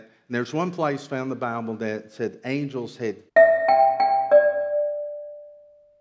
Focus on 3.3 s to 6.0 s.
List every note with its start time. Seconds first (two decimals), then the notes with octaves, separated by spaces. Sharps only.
3.36 E5
3.68 G5
4.00 G5
4.31 D5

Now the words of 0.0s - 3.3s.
And there's one place found the Bible that said angels had